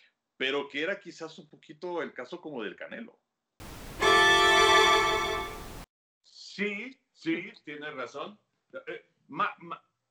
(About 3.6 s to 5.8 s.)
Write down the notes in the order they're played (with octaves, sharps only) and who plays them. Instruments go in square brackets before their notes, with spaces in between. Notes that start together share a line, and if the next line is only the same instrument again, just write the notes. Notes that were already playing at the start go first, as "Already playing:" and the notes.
[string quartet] F4 G4 A4 E5 C#6 D6